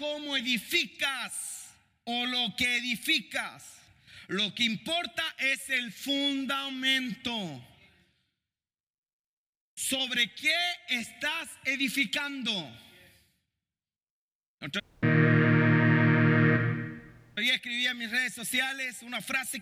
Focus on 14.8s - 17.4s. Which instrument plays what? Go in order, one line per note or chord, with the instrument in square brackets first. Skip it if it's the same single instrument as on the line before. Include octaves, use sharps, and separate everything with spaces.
[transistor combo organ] A#2 D#3